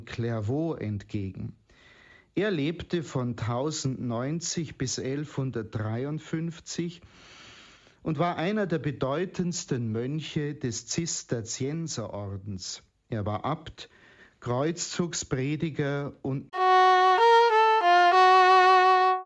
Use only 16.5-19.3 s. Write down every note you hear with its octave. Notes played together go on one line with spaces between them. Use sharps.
F#4
A#4
A4
F4
F#4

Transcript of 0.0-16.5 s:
Clairvaux entgegen. Er lebte von 1090 bis 1153 und war einer der bedeutendsten Mönche des Zisterzienserordens. Er war Abt, Kreuzzugsprediger und